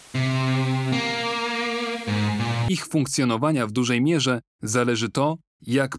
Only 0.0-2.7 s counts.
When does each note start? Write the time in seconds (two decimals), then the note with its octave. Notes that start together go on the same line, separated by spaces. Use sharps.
0.15 C3
0.92 A#3
2.08 G#2
2.40 A#2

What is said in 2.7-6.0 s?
ich funkcjonowania w dużej mierze zależy to, jak